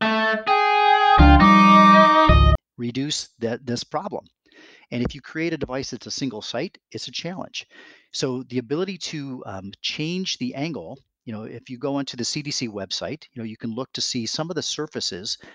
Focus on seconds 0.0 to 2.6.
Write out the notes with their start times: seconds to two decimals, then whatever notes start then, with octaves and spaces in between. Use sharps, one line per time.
0.02 A3
0.48 G#4 G5
1.19 C#2 F3 D4 F4
1.40 F3 G3 D#4 D6
2.29 G#1 C#2 F3 D#5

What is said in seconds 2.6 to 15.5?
reduce that this problem? And if you create a device that's a single site, it's a challenge. So the ability to um, change the angle you know, if you go onto the CDC website, you know, you can look to see some of the surfaces